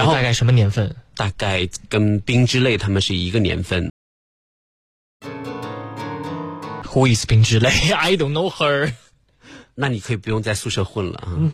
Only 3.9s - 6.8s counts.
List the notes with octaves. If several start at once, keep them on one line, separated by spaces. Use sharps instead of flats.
F2 A#2 C#3 A4 E5
B2 A3 B3 D4 A4
A2 C#3 F3 D#4 F4
F#2 D3 F#3 A#3 A#4 C5
G2 E3 F3 D#4 E4
A2 D#3 A3 F#4 B4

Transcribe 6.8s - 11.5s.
Who is 冰之泪？I don't know her。那你可以不用在宿舍混了啊。